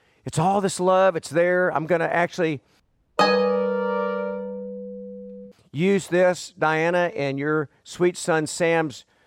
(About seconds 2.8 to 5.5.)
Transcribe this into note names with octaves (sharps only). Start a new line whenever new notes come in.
G3 A#4 B4 D5 D#5 G#5